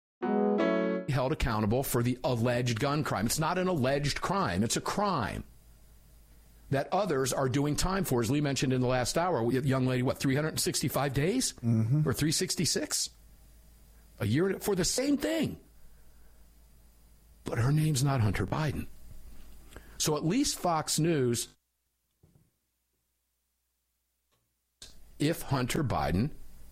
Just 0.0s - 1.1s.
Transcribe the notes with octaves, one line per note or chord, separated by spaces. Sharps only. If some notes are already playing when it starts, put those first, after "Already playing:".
F#3 G#3 B3
F#3 A3 C#4 E4